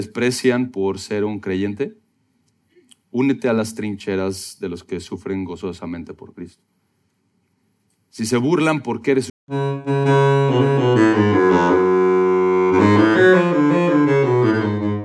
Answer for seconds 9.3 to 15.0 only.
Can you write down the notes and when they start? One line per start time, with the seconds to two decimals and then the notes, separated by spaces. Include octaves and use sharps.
9.50 C#3
9.86 C#3
10.05 C#3
10.50 B2
10.59 C#3
10.78 B2
10.95 A2
11.14 G#2
11.33 F#2
11.50 F2
11.69 F#2
12.71 F#2
12.79 G#2
12.96 A2
13.15 F#3
13.33 F3
13.52 D3
13.70 F3
13.88 D3
14.06 C#3
14.24 B2
14.42 A2
14.53 A2
14.61 G#2
14.80 G#2